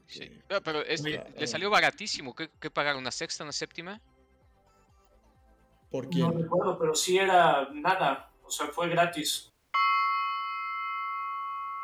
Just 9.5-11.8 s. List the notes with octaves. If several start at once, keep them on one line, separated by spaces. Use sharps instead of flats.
C#6 E6 C7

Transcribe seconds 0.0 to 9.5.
Sí. Pero, es le salió baratísimo. ¿Qué, qué pagar? ¿Una sexta, una séptima? ¿Por No recuerdo, pero sí era nada. O sea, fue gratis.